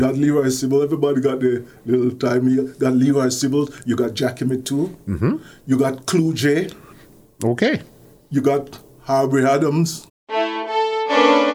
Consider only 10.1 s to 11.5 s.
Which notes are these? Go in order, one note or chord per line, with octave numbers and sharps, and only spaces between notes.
A3 E4
A4
A#3 C#4 D4 A4 B4